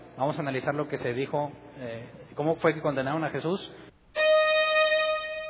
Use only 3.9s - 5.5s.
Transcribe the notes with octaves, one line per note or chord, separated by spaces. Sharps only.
D#5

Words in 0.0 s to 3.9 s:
vamos a analizar lo que se dijo, eh, cómo fue que condenaron a Jesús